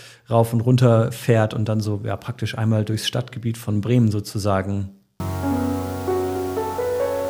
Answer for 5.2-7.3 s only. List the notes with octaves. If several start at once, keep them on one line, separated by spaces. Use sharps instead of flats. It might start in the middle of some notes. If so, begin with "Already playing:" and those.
Already playing: F#2 C#3 E3
C#4
B3
F#4
F#4
A4
B4
C#5